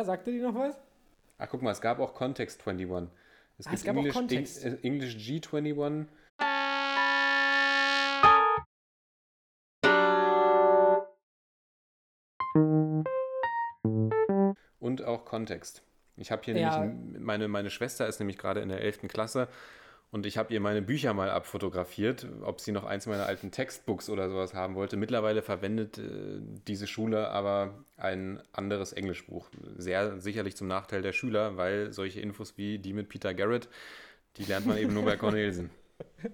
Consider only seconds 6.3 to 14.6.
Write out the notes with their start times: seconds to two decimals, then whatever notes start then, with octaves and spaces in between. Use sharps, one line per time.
6.41 C#4 A5
6.96 B5 A6
8.23 A4 A#4 G#5 D#6
9.84 F#3 G3 D4
12.40 C6
12.55 D#3
13.06 C5
13.43 A#5
13.85 A2
14.11 A4
14.29 G3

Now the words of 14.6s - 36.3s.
und auch Kontext. Ich habe hier ja. nämlich, meine, meine Schwester ist nämlich gerade in der 11. Klasse und ich habe ihr meine Bücher mal abfotografiert, ob sie noch eins meiner alten Textbooks oder sowas haben wollte. Mittlerweile verwendet äh, diese Schule aber ein anderes Englischbuch. Sehr sicherlich zum Nachteil der Schüler, weil solche Infos wie die mit Peter Garrett, die lernt man eben nur bei Cornelsen.